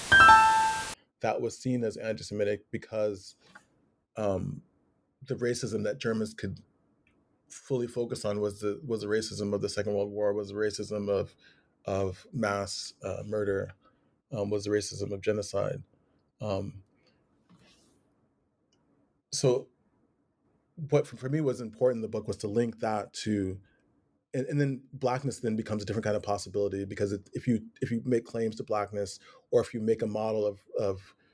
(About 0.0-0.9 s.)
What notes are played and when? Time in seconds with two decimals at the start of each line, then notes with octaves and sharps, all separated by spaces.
0.12 G6
0.20 E6
0.28 A5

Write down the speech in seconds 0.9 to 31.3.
that was seen as anti-Semitic because um, the racism that Germans could fully focus on was the was the racism of the Second World War, was the racism of of mass uh, murder, um, was the racism of genocide. Um, so, what for, me was important in the book was to link that to and, and, then blackness then becomes a different kind of possibility because it, if you if you make claims to blackness or if you make a model of of